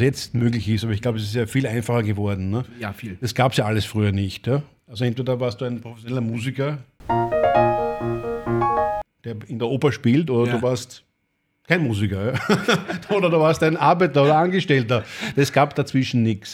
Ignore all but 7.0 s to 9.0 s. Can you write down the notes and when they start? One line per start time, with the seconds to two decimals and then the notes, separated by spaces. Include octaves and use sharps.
7.09 A#2 F5 A#5
7.32 A#3 D#5
7.43 C#5 F5
7.55 A#2 D#5 G#5
7.78 A#3
8.00 A#2
8.23 A#3
8.46 A#2
8.61 G#5 C#6
8.69 A#3
8.77 D#5 G#5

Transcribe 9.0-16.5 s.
der in der Oper spielt, oder Ja. du warst kein Musiker. Ja? oder du warst ein Arbeiter oder Angestellter. Das gab dazwischen nichts.